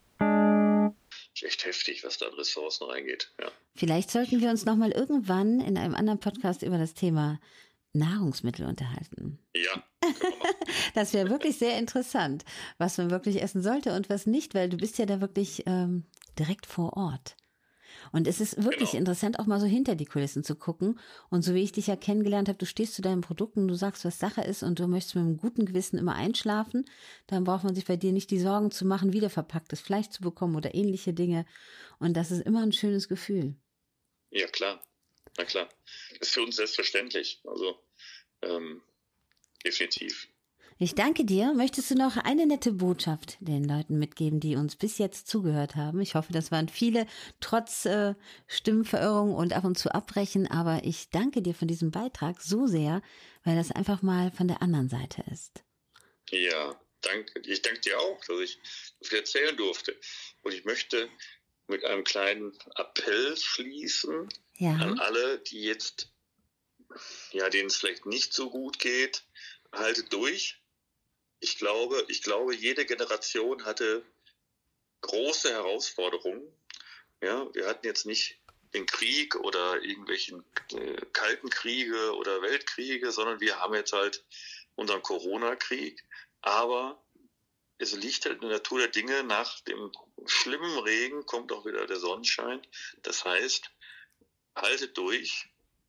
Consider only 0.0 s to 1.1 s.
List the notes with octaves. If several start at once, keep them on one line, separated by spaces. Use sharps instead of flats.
G#3 D4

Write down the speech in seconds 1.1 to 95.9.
echt heftig, was da an Ressourcen reingeht. Ja. Vielleicht sollten wir uns nochmal irgendwann in einem anderen Podcast über das Thema Nahrungsmittel unterhalten. Ja. das wäre wirklich sehr interessant, was man wirklich essen sollte und was nicht, weil du bist ja da wirklich ähm, direkt vor Ort. Und es ist wirklich genau. interessant, auch mal so hinter die Kulissen zu gucken. Und so wie ich dich ja kennengelernt habe, du stehst zu deinen Produkten, du sagst, was Sache ist und du möchtest mit einem guten Gewissen immer einschlafen. Dann braucht man sich bei dir nicht die Sorgen zu machen, wieder verpacktes Fleisch zu bekommen oder ähnliche Dinge. Und das ist immer ein schönes Gefühl. Ja, klar. Na klar. Das ist für uns selbstverständlich. Also, ähm, definitiv. Ich danke dir. Möchtest du noch eine nette Botschaft den Leuten mitgeben, die uns bis jetzt zugehört haben? Ich hoffe, das waren viele, trotz äh, Stimmverirrung und ab und zu abbrechen. Aber ich danke dir von diesem Beitrag so sehr, weil das einfach mal von der anderen Seite ist. Ja, danke. Ich danke dir auch, dass ich viel erzählen durfte. Und ich möchte mit einem kleinen Appell schließen ja. an alle, die jetzt, ja, denen es vielleicht nicht so gut geht, haltet durch ich glaube, ich glaube, jede Generation hatte große Herausforderungen. Ja, wir hatten jetzt nicht den Krieg oder irgendwelchen äh, kalten Kriege oder Weltkriege, sondern wir haben jetzt halt unseren Corona-Krieg. Aber es liegt halt in der Natur der Dinge, nach dem schlimmen Regen kommt auch wieder der Sonnenschein. Das heißt, haltet durch